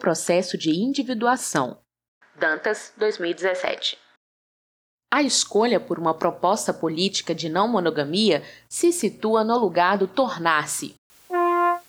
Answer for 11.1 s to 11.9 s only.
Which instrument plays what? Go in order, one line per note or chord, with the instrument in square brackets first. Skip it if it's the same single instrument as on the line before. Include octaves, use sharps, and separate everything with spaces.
[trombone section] F4